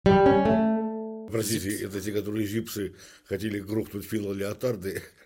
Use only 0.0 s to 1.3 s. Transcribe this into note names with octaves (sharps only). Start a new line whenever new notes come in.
G3
C#4
A3